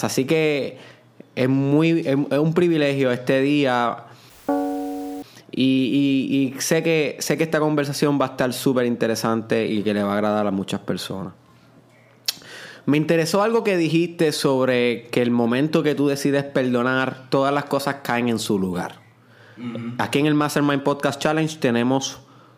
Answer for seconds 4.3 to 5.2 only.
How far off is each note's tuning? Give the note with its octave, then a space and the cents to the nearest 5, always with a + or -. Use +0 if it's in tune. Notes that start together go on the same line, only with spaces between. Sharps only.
C#4 +40 A#4 +0 F#5 +0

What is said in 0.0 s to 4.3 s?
Así que es muy es, un privilegio este día